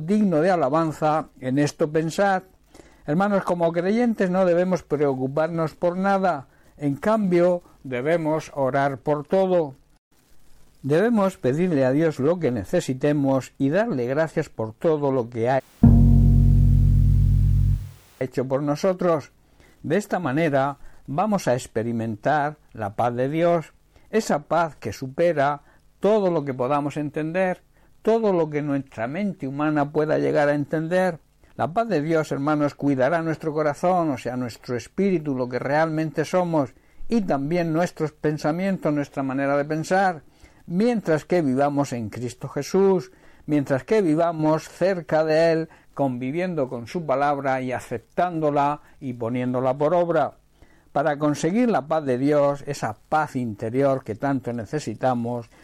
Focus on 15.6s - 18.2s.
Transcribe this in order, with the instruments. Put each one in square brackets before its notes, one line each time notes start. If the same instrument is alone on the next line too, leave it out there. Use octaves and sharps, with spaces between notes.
[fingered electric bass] G1 G2 C#3 A#3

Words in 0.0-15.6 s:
digno de alabanza, en esto pensad. Hermanos, como creyentes no debemos preocuparnos por nada, en cambio debemos orar por todo. Debemos pedirle a Dios lo que necesitemos y darle gracias por todo lo que ha